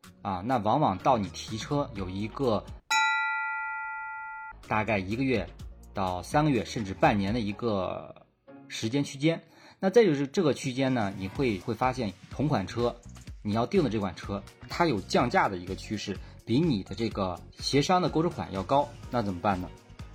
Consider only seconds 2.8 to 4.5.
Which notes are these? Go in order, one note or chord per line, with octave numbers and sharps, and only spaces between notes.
A5 F6 B6 D7 D#7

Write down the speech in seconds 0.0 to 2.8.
啊，那往往到你提车有一个